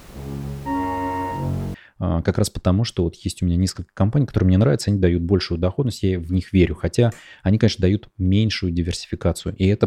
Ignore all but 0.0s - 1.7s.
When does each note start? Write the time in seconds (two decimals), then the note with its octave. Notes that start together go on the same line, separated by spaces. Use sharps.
0.13 C#2
0.66 F#2 C#4 F4 A#5
1.31 F#1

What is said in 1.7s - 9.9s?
а, как раз потому, что вот есть у меня несколько компаний, которые мне нравятся, они дают большую доходность, я в них верю, хотя они, конечно, дают меньшую диверсификацию, и это